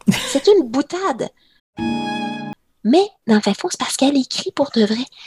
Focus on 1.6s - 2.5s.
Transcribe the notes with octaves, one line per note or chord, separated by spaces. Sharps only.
D3 G#3 A#3 D4 E4 G#5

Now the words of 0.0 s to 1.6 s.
C'est une boutade.